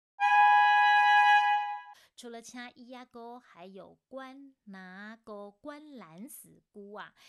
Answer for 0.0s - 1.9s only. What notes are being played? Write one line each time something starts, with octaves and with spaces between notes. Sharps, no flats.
G#5 B5